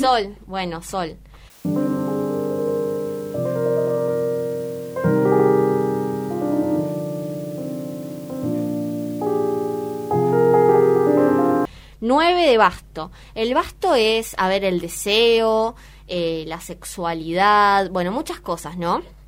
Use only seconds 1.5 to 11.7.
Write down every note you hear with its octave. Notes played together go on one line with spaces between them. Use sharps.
D3 G3 D4
C4
D4
D4
G#4
A#4
C5
A#4
C5
C3 F3 D5
C5
A#4
D5
D#5
D5
A#4
A#4
C5
C3 D#3 G3 A#4
G4
G#4
G4
F4
D4
D#4
D4
D3 F3
C4
C4
A#2 F3 D4
G#4
G4
C3 F3 G#4
A#4
G#4
G4
G#4
G4
D4
C4
D4
F4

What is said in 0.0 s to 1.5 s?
sol. Bueno, sol.